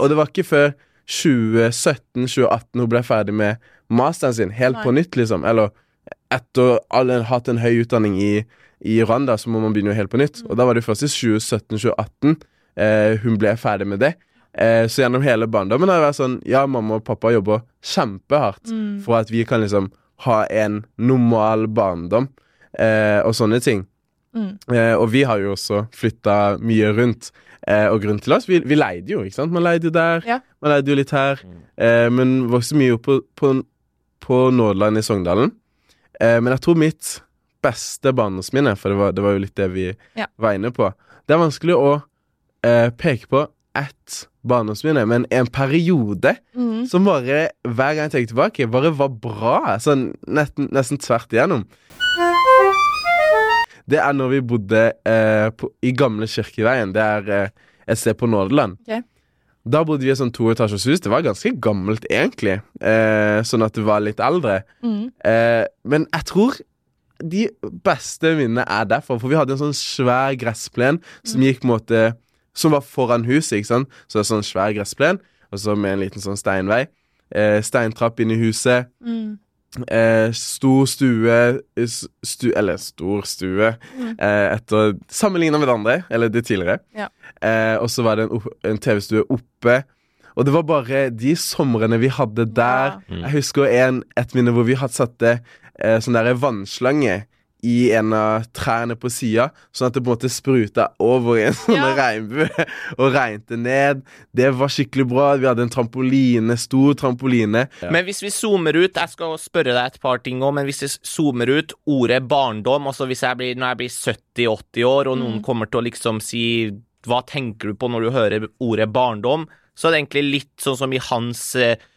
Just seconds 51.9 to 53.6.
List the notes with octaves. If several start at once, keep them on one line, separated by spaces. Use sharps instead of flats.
F#6
F4
C6
C5
G4
D6
D#6
F5
D#5
A4
A#5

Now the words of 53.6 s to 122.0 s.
Det er når vi bodde eh, på, i gamle Kirkeveien. Det er eh, et sted på Nådeland. Okay. Da bodde vi i et sånn toetasjers hus. Det var ganske gammelt, egentlig. Eh, sånn at det var litt eldre. Mm. Eh, men jeg tror de beste minnene er derfor. For vi hadde en sånn svær gressplen som gikk på en måte Som var foran huset, ikke sant. Så det er sånn svær gressplen, og så med en liten sånn steinvei. Eh, steintrapp inn i huset. Mm. Eh, stor stue, stu, Eller stor stue Mm. eh, etter Sammenligna med det andre, eller det tidligere. Ja. Eh, og så var det en, en TV-stue oppe. Og det var bare de somrene vi hadde der. Ja. Mm. Jeg husker en, et minne hvor vi hadde satte eh, sånn der vannslange i en av trærne på sida, sånn at det på en måte spruta over i en sånn Ja. regnbue og regnet ned. Det var skikkelig bra. Vi hadde en trampoline, stor trampoline. Men hvis vi zoomer ut Jeg skal spørre deg et par ting òg, men hvis vi zoomer ut ordet barndom altså hvis jeg blir, Når jeg blir 70-80 år, og noen Mm. kommer til å liksom si Hva tenker du på når du hører ordet barndom? Så er det egentlig litt sånn som i hans eh,